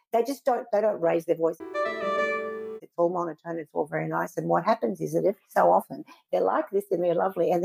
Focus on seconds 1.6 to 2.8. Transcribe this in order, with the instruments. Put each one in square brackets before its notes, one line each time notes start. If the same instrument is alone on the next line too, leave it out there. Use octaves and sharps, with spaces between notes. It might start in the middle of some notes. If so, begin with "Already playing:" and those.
Already playing: [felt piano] E4 F#4 G4 A4
[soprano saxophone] D5
[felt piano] A3 [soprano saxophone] E5
[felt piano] G3 [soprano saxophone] D5
[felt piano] A3 [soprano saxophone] D5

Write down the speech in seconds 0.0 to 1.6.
They just don't, they don't raise their voice.